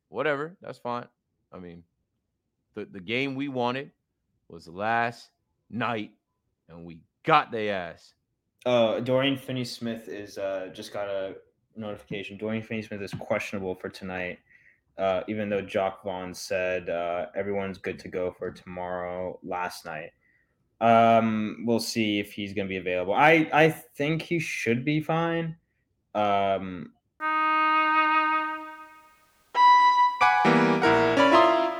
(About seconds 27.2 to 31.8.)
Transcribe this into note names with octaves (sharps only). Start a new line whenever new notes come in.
D#4
B5
F#5 G#5 B5 D6 D7
E3 G3 A#3 B3
A#1 E4 A#4 F#5
C#4 D5 B5
E4 F4 E5 A#5 C6 D#6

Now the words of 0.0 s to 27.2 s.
Whatever, that's fine. I mean, the, the game we wanted was last night, and we got the ass. Uh, Dorian Finney Smith is uh, just got a notification. Dorian Finney Smith is questionable for tonight, uh, even though Jacque Vaughn said uh, everyone's good to go for tomorrow last night. Um, we'll see if he's going to be available. I, I think he should be fine. Um,